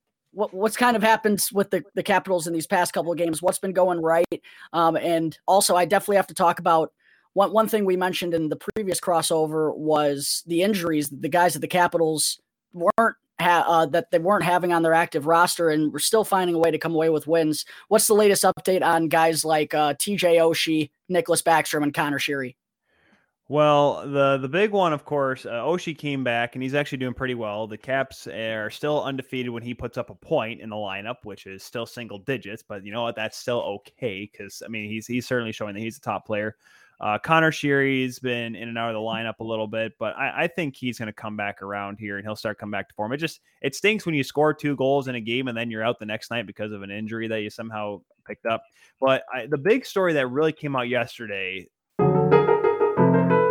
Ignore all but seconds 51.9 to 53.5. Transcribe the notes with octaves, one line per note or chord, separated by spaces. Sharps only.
F2 D3 F#3 G#4
A4
G#4 A#4
G#4 A#4
G#4 A#4
G#4 A#4
F1 F2 C3 A4 B4
A#4 C5
A4 B4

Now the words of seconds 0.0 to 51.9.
what what's kind of happened with the, the Capitals in these past couple of games? What's been going right? Um, and also, I definitely have to talk about one one thing we mentioned in the previous crossover was the injuries. The guys at the Capitals weren't ha- uh, that they weren't having on their active roster, and we're still finding a way to come away with wins. What's the latest update on guys like uh, T.J. Oshie, Nicklas Backstrom, and Conor Sheary? Well, the the big one, of course, uh, Oshie came back and he's actually doing pretty well. The Caps are still undefeated when he puts up a point in the lineup, which is still single digits. But you know what? That's still okay because I mean he's he's certainly showing that he's a top player. Uh, Conor Sheary's been in and out of the lineup a little bit, but I, I think he's going to come back around here and he'll start come back to form. It just it stinks when you score two goals in a game and then you're out the next night because of an injury that you somehow picked up. But I, the big story that really came out yesterday